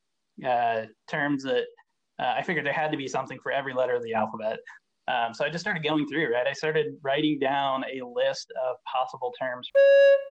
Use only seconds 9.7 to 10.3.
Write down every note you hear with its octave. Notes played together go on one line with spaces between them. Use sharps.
C#5